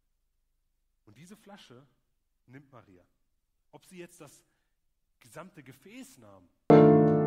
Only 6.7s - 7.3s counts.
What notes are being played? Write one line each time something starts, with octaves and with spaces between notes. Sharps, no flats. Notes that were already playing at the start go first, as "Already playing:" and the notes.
Already playing: D#3 A3 D4 F4 A4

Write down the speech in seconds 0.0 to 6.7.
Und diese Flasche nimmt Maria. Ob sie jetzt das gesamte Gefäß nahm,